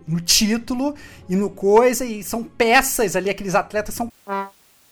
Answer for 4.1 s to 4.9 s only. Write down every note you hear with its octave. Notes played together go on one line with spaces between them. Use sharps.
G3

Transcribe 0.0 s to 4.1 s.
no, título e no coisa, e são peças ali, aqueles atletas são